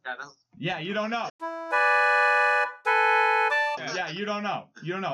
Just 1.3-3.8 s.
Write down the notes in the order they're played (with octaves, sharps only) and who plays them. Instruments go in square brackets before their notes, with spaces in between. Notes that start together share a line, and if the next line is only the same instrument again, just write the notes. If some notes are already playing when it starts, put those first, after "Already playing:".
[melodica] E4
B4 D5 G#5
A4 B4 G#5
D5 A5 D6